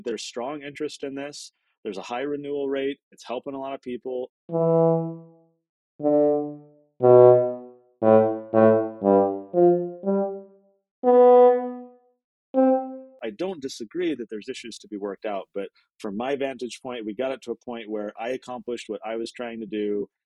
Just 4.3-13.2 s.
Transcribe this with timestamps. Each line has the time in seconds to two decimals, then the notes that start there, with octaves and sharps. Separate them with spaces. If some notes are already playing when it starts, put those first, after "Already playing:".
4.51 E3
6.01 D3
7.02 B2
8.02 A2
8.53 A2
9.03 G2
9.54 F3
10.04 G3
11.04 B3
12.55 C4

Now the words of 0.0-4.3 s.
there's strong interest in this there's a high renewal rate. It's helping a lot of people.